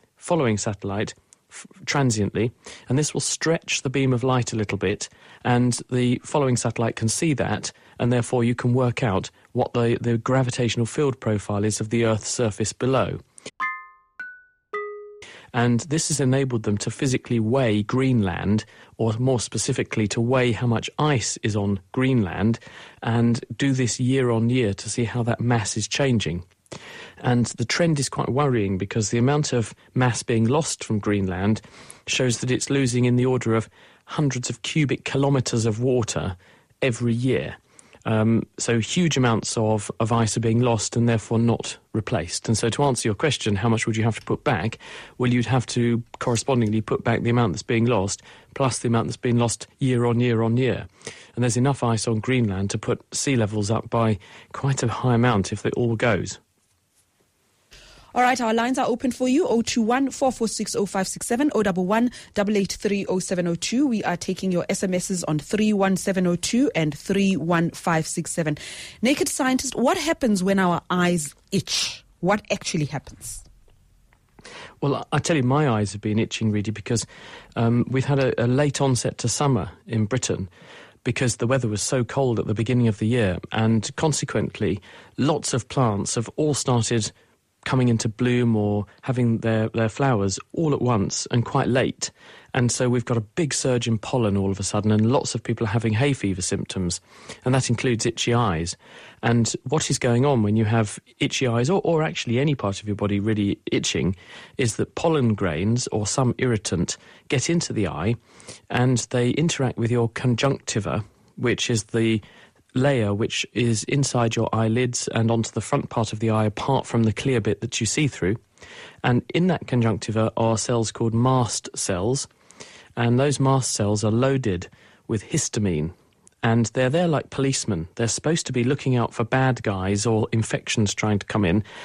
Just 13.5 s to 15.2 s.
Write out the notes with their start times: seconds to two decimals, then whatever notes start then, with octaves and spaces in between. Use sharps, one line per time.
13.60 C6 D#6 A6 C7
14.20 F#6
14.73 G#4 D#6 B6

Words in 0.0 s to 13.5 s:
following satellite transiently, and this will stretch the beam of light a little bit, and the following satellite can see that, and therefore you can work out what the, the gravitational field profile is of the Earth's surface below.